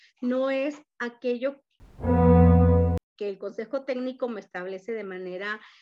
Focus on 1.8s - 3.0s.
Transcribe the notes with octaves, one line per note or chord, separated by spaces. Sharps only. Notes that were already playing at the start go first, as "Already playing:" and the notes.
F2 B3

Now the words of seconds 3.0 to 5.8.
que el consejo técnico me establece de manera